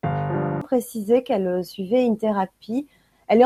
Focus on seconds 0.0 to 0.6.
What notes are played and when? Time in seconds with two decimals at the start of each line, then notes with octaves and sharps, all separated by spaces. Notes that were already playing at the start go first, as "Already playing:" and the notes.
0.03 G1 F5
0.30 G2 F3